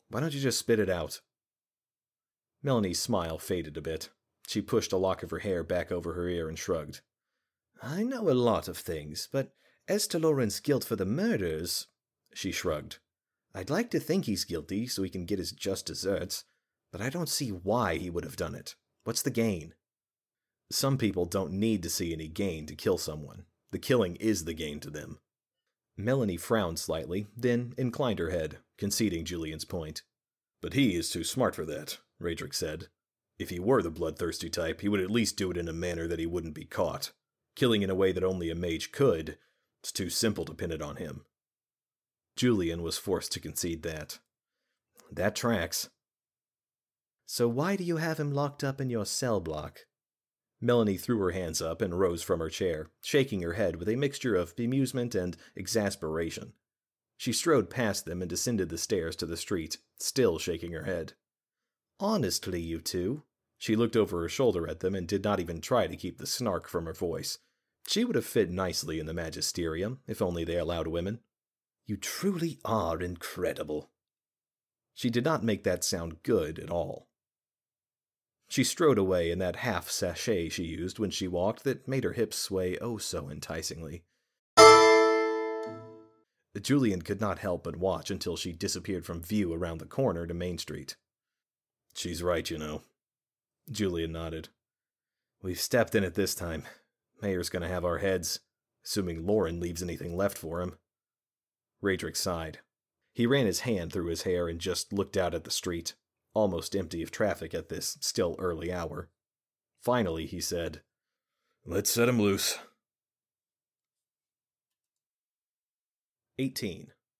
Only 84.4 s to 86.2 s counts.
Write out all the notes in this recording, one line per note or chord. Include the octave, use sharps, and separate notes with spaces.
E4 A4 C6 D6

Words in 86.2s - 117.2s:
Julian could not help but watch until she disappeared from view around the corner to Main Street. She's right, you know. Julian nodded. We've stepped in it this time. Mayor's gonna have our heads, assuming Lauren leaves anything left for him. Radric sighed. He ran his hand through his hair and just looked out at the street, almost empty of traffic at this still early hour. Finally, he said, Let's set him loose. 18.